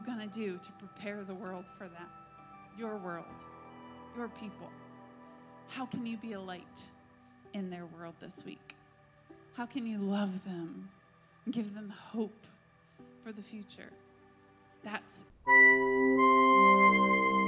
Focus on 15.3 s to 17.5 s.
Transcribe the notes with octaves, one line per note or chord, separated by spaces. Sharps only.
C3 B5
C4
C3 C6
G3
C2
G3